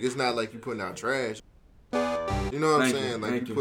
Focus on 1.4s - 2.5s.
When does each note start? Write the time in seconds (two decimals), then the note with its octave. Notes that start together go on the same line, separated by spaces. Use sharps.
1.93 E2 B3 G#4 B4 D5
2.28 B1 G2 G4